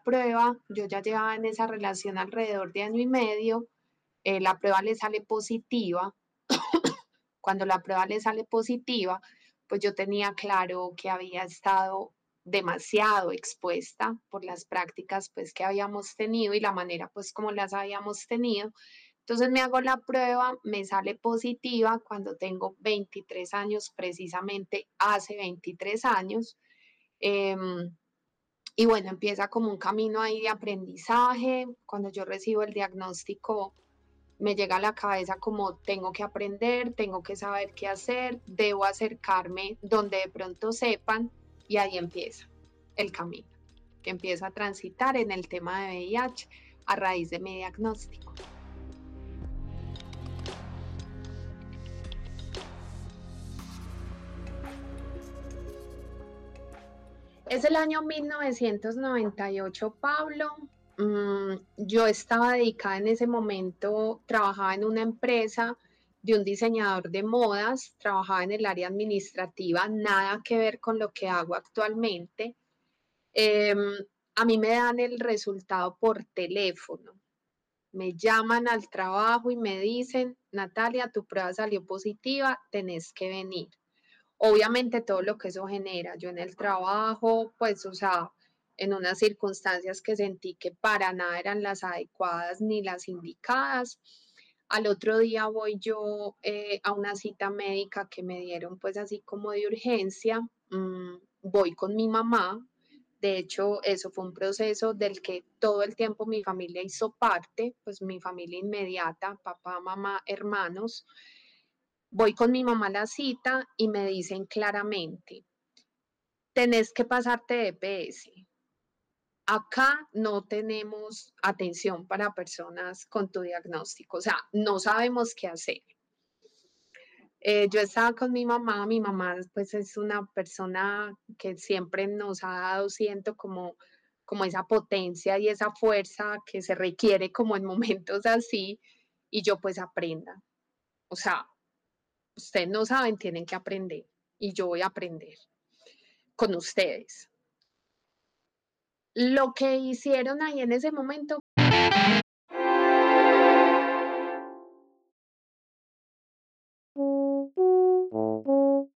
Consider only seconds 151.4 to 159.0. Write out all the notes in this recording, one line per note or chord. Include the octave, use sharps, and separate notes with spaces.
B2 D4
F4 A4
G#3 G4
G#3 A#3
C#4 E4 F4 G4 A4 C5
C#4
F#4
A2
C#4